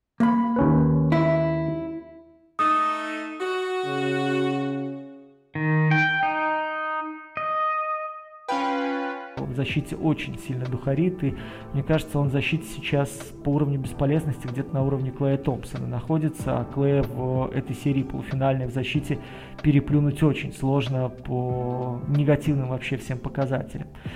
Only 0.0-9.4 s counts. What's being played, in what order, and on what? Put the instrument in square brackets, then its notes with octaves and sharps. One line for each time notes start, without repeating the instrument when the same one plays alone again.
[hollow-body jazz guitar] A#3 B5
[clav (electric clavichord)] D#2 C#4 B4
[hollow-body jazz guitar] E4
[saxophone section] A3 D#4 [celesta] D#6
[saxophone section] F#4
[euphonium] C#3
[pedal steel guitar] D#3
G5
D#4
D#5
[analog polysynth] C#4 F4 B4 [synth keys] G5 G#5 B5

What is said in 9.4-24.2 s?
в защите очень сильно духарит, и мне кажется, он в защите сейчас по уровню бесполезности где-то на уровне Клея Томпсона находится, а Клея в этой серии полуфинальной в защите переплюнуть очень сложно по негативным вообще всем показателям.